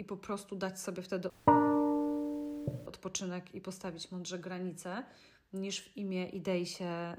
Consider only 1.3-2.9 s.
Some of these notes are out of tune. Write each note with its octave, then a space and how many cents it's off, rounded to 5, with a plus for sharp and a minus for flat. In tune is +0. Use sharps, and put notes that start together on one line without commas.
D4 +0 A#4 +0 A#5 +5